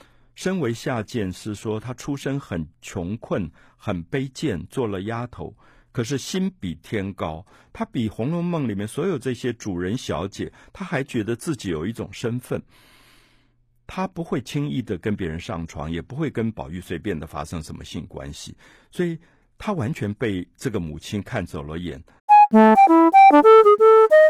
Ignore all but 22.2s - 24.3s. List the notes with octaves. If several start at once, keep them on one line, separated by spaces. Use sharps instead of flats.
G#5
A3
G5
E4
G5
D4
A4
G#4
A4
D#5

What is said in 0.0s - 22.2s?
身为下贱是说她出身很穷困，很卑贱，做了丫头，可是心比天高。她比《红楼梦》里面所有这些主人小姐，她还觉得自己有一种身份。他不会轻易的跟别人上床，也不会跟宝玉随便的发生什么性关系，所以他完全被这个母亲看走了眼，